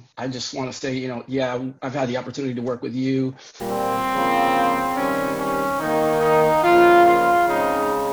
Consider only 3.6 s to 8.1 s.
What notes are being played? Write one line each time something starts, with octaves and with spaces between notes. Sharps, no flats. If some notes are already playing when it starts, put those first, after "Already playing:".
Already playing: A#2 G3 A#3
C4
C#3 F3 A#3
C3 D#3 G3 C#4
C#4
D#3 A#3 D#4
D#4
C#3 F3 A#3 F4
F4
C#3 G#3 C4 D#4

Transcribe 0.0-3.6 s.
I just want to say, you know, yeah, I've had the opportunity to work with you.